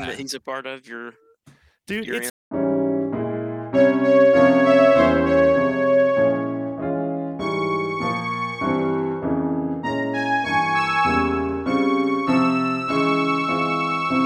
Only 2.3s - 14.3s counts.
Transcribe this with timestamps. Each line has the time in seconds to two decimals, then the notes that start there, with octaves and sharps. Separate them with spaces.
2.51 G#2 E3 G3 C#4 E4
3.13 A#2 G#3 E4
3.73 C3 G3 C#4 C#5
4.03 C#5
4.33 C3 F3 A#3 C#4 F4 C#5
4.64 E5
4.95 E2 E3 G3 A#3 C#4 C5
5.25 C#5
5.56 C3 F3 G#3
6.16 A#2 F3 G#3 C#4 E4
6.77 E3 G#3 C#4 F4
7.39 G#2 E3 G3 C#6
8.00 A#2 F3 A#3 C#6
8.61 G2 E3 G3 C4
9.22 F2 C#3 E3 A#3
9.83 A#2 G#3 C#4 E4 A#5
10.13 G#5
10.44 G2 E3 A#3 C#6
10.74 E6
11.04 E2 C#3 G3 A#3 E6
11.66 C#3 G3 C4 F4 C#6
12.26 C3 F3 C4 E6
12.88 C#3 E3 G#3 C#6
13.48 E3 G#3 C4 F4
14.10 C3 F3 C4 E4